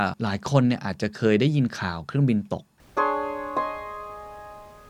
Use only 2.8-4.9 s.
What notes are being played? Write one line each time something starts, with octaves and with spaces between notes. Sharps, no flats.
D4 G#4 C#5 C6
D#5 G#5 C6